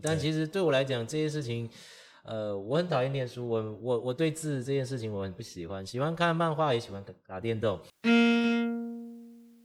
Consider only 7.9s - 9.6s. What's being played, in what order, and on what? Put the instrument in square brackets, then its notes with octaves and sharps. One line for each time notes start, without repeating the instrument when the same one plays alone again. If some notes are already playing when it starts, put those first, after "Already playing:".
[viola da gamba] A#3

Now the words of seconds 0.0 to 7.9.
但其实对我来讲，这些事情，呃，我很讨厌念书，我我我对字这件事情我很不喜欢，喜欢看漫画，也喜欢打打电动。